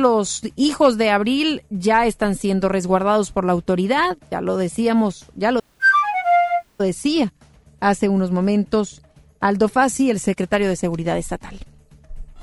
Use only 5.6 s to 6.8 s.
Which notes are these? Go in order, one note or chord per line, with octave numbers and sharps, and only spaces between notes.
G6
D6
G#5
F#5
F5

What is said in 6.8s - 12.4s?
decía hace unos momentos Aldo Fassi, el secretario de Seguridad Estatal.